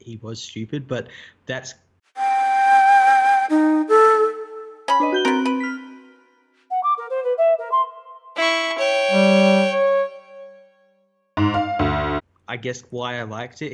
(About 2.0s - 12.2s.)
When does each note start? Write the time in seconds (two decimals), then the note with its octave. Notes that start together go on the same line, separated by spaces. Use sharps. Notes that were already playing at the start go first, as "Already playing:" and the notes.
2.17 G5
3.50 D#4
3.89 A4
4.88 C#4 B5
5.00 D4 B4 D#5
5.12 F#4 G6 G7
5.25 B3 C4 A#4 F#6 D7
5.46 B4
5.60 F6 B6
6.71 F#5
6.83 D6
6.98 A#4
7.10 C5
7.24 B4
7.38 E5
7.58 A#4
7.71 C6
8.36 E4 C#6
8.78 C#5 G5
9.11 G3
9.71 C#5
11.37 G#2
11.54 F5
11.79 D2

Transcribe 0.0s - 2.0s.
he was stupid, but that's